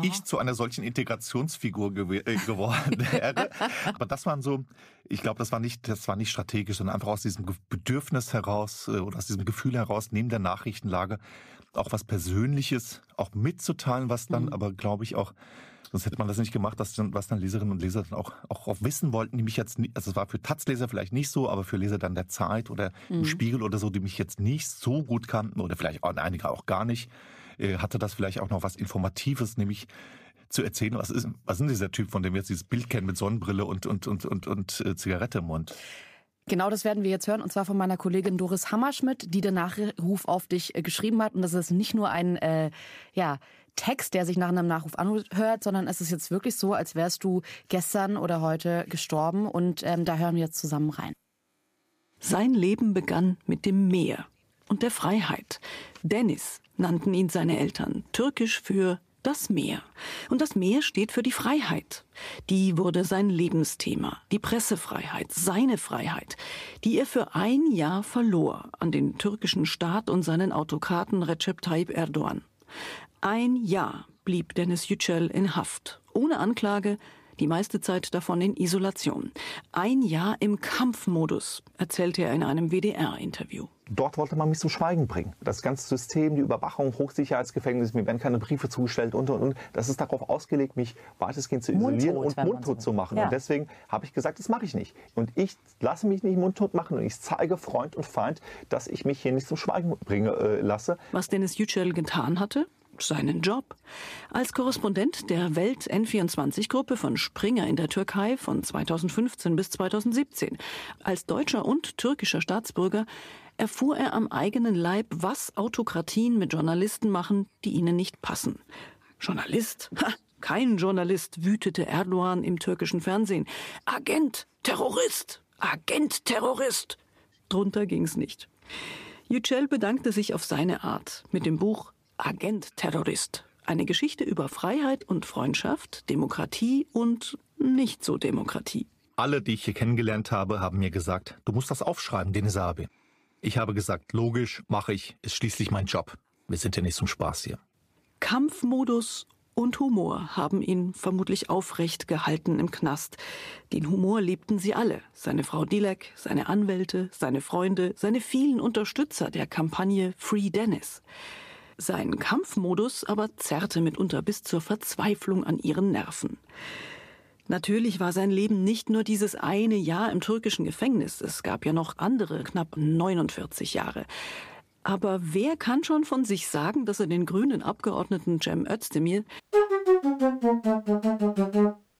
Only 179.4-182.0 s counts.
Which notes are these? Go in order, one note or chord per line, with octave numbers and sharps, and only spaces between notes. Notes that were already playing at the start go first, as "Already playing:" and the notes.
G#4
G4
F#4
C#4
C4
A#3
A3
G#3
A3
G#3
G3
G#3